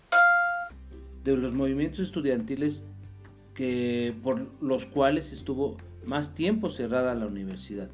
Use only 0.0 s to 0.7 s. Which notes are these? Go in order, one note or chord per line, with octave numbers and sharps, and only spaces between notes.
F5